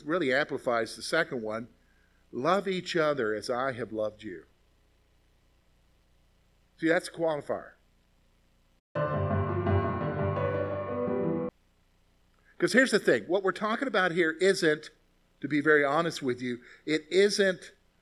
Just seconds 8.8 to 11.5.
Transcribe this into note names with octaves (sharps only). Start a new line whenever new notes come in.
D3 C5 D5
G2
G2
F3
G2
G2
D3
G2
D4 B4 C#5
D4
D4
B3
G3
E3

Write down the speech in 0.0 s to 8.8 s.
it really amplifies the second one. Love each other as I have loved you. See, that's a qualifier.